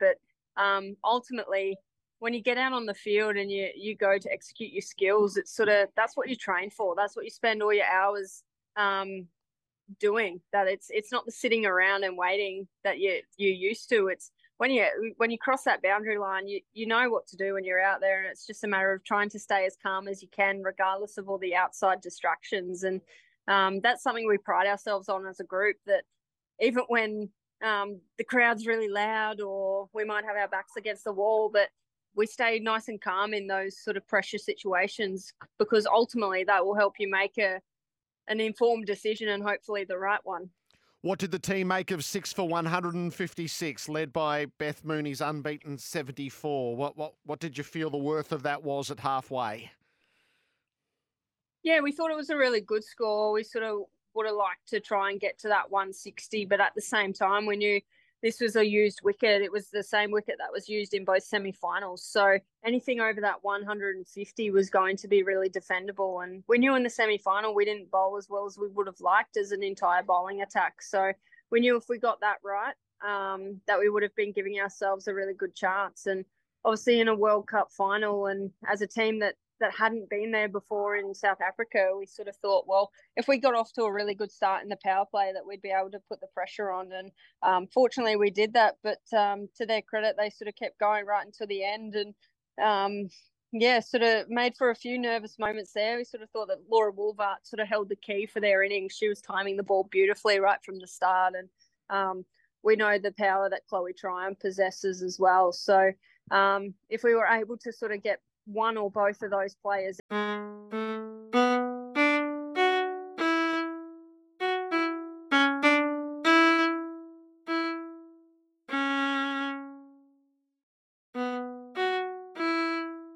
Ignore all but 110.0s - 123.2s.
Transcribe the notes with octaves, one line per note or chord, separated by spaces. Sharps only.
G#3
A3
B3
D4
F#4
E4
F#4
E4
C#4
D4
E4
E4
C#4
B3
F#4
E4